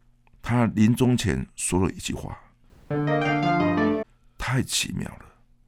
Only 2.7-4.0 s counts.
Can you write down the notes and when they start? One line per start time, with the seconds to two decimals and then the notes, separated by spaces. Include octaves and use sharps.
2.90 D3
3.07 A#3 D#5
3.21 G5
3.25 D3 F5
3.43 F3 F5
3.60 G2 D#5
3.77 A3 D5